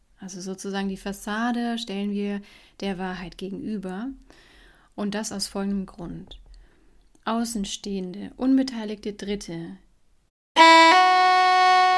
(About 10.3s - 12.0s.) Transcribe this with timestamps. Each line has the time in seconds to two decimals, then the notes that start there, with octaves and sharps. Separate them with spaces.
10.57 E4
10.92 F#4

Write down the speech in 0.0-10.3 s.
Also sozusagen die Fassade stellen wir der Wahrheit gegenüber. Und das aus folgendem Grund. Außenstehende, unbeteiligte Dritte,